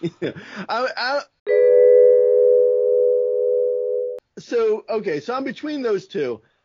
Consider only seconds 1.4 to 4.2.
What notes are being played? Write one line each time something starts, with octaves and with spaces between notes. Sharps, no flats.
G#4 B4 D5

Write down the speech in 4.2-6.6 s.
so okay, so I'm between those two.